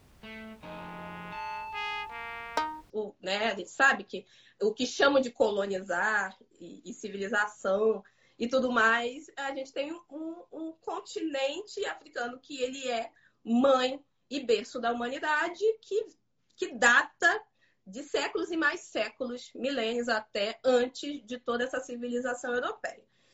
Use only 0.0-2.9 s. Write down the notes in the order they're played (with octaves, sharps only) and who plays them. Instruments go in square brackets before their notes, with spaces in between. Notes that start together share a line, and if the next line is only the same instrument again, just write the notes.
[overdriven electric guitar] A3
[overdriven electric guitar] F2 D#4 [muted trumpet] G#3
[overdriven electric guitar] A5
[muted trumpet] G#4
A#3
[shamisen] D#4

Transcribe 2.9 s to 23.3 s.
O, né, a gente sabe que o que chamam de colonizar e, e civilização e tudo mais, a gente tem um, um continente africano que ele é mãe e berço da humanidade que, que data de séculos e mais séculos, milênios até antes de toda essa civilização europeia.